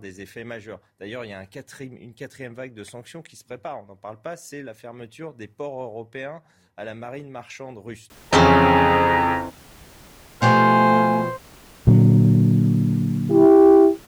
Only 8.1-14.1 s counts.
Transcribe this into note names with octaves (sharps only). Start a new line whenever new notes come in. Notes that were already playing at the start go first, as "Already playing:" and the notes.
F2 C#3 E3 C4 C#4 G#4 A#5
B2 F3 A3 G4 C5 G#5
A#2 D3 F#3
E4 G4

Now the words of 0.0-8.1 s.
des effets majeurs. D'ailleurs, il y a une quatrième vague de sanctions qui se prépare, on n'en parle pas, c'est la fermeture des ports européens à la marine marchande russe.